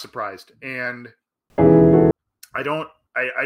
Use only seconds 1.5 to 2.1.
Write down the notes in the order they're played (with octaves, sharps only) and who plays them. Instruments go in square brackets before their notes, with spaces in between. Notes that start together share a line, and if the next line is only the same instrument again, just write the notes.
[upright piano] E1 D#2 C#3 E3 E4 G#4
F#4 A4